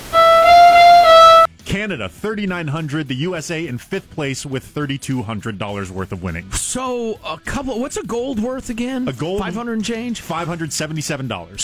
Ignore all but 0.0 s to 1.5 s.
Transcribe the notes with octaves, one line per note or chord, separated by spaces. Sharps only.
E5
F5
F5
E5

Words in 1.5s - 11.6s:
Canada thirty nine hundred. The USA in fifth place with thirty two hundred dollars worth of winnings. So a couple. What's a gold worth again? A gold five hundred and change. Five hundred seventy seven dollars.